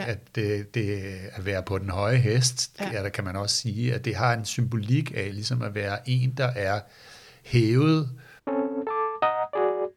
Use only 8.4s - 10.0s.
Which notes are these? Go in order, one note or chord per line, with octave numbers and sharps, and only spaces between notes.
C4 C#4 A4
A4 A5 D6
D#5 F#5 A#5 D#6
F#4 G#4 D5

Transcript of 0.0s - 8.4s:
Ja. At det, det at være på den høje hest, Ja. ja. der kan man også sige, at det har en symbolik af ligesom at være en, der er hævet